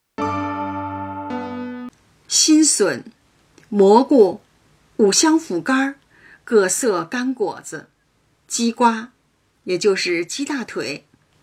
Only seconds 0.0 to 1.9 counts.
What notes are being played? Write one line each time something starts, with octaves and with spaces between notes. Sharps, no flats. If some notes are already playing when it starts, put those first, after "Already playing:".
G2 A4 D5 D6
B3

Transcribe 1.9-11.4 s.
新笋、蘑菇、五香腐干各色干果子、鸡瓜，也就是鸡大腿